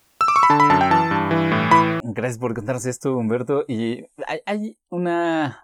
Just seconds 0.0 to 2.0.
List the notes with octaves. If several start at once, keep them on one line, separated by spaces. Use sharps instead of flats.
E6
D6
C#6
B5
D3 A5
B5
F#2 A5
G5
E3 A5
G2
E3
A2
E3 B5